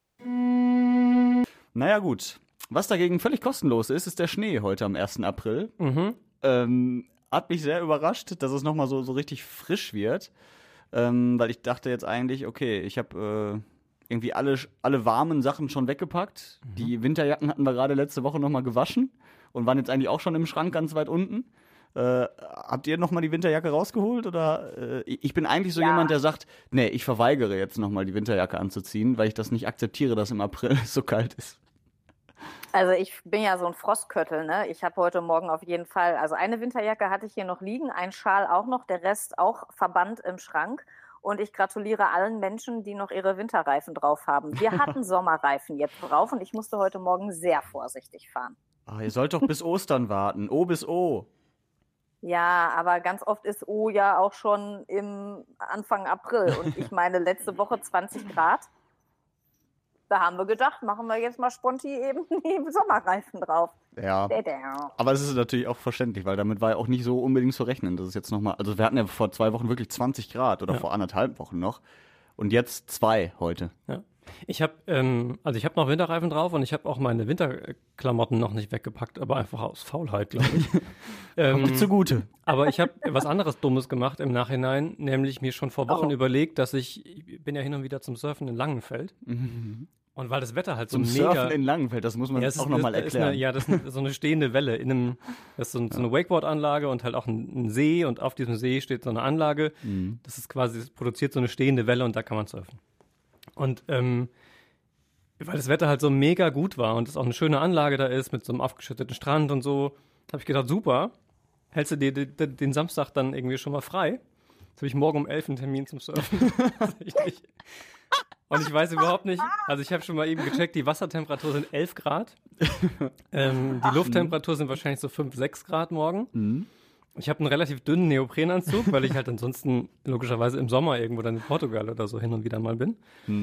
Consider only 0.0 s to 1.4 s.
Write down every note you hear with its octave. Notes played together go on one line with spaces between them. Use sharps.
B3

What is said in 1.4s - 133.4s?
Naja gut, was dagegen völlig kostenlos ist, ist der Schnee heute am 1. April. Ähm, hat mich sehr überrascht, dass es nochmal so, so richtig frisch wird. Ähm, weil ich dachte jetzt eigentlich, okay, ich habe äh, irgendwie alle, alle warmen Sachen schon weggepackt. Die Winterjacken hatten wir gerade letzte Woche nochmal gewaschen und waren jetzt eigentlich auch schon im Schrank ganz weit unten. Äh, habt ihr nochmal die Winterjacke rausgeholt? Oder äh, ich bin eigentlich so Ja. jemand, der sagt, nee, ich verweigere jetzt nochmal die Winterjacke anzuziehen, weil ich das nicht akzeptiere, dass im April es so kalt ist. Also ich bin ja so ein Frostköttel, ne? Ich habe heute Morgen auf jeden Fall, also eine Winterjacke hatte ich hier noch liegen, ein Schal auch noch, der Rest auch verbannt im Schrank. Und ich gratuliere allen Menschen, die noch ihre Winterreifen drauf haben. Wir hatten Sommerreifen jetzt drauf und ich musste heute Morgen sehr vorsichtig fahren. Ah, ihr sollt doch bis Ostern warten. O bis O. Ja, aber ganz oft ist O ja auch schon im Anfang April. Und ich meine, letzte Woche 20 Grad. Da haben wir gedacht, machen wir jetzt mal sponti eben die Sommerreifen drauf. Ja. Aber es ist natürlich auch verständlich, weil damit war ja auch nicht so unbedingt zu rechnen. Das ist jetzt nochmal, also wir hatten ja vor zwei Wochen wirklich 20 Grad oder Ja. vor anderthalb Wochen noch. Und jetzt zwei heute. Ja. Ich habe ähm, also ich habe noch Winterreifen drauf und ich habe auch meine Winterklamotten noch nicht weggepackt, aber einfach aus Faulheit, glaube ich. ähm, zugute. aber ich habe was anderes Dummes gemacht im Nachhinein, nämlich mir schon vor Wochen Oh. überlegt, dass ich, ich bin ja hin und wieder zum Surfen in Langenfeld und weil das Wetter halt so Zum mega Surfen in Langenfeld, das muss man es auch nochmal erklären. Eine, ja, das ist so eine stehende Welle in einem, das ist so, ein, so eine Wakeboard-Anlage und halt auch ein, ein See und auf diesem See steht so eine Anlage. Mhm. Das ist quasi, das produziert so eine stehende Welle und da kann man surfen. Und ähm, weil das Wetter halt so mega gut war und es auch eine schöne Anlage da ist mit so einem aufgeschütteten Strand und so, habe ich gedacht, super, hältst du dir den, den Samstag dann irgendwie schon mal frei? Jetzt habe ich morgen um elf einen Termin zum Surfen. Und ich weiß überhaupt nicht, also ich habe schon mal eben gecheckt, die Wassertemperatur sind 11 Grad. Ähm, die Lufttemperatur sind wahrscheinlich so 5, 6 Grad morgen. Ich habe einen relativ dünnen Neoprenanzug, weil ich halt ansonsten logischerweise im Sommer irgendwo dann in Portugal oder so hin und wieder mal bin.